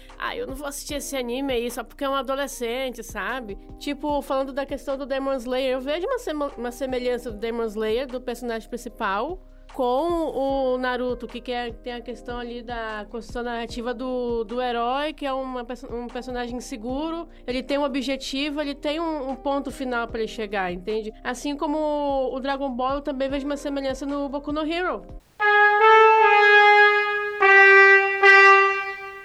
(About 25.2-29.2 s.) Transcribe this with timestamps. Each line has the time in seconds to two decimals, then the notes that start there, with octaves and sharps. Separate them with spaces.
25.40 G#4
25.80 A4
26.21 G#4
27.41 G4
28.22 G4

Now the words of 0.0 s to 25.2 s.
Ah, eu não vou assistir esse anime aí só porque é um adolescente, sabe? Tipo, falando da questão do Demon Slayer, eu vejo uma, uma semelhança do Demon Slayer, do personagem principal, com o Naruto, que, é- tem a questão ali da construção narrativa do, do herói, que é uma, um personagem inseguro, ele tem um objetivo, ele tem um, um ponto final para ele chegar, entende? Assim como o Dragon Ball, eu também vejo uma semelhança no Boku no Hero.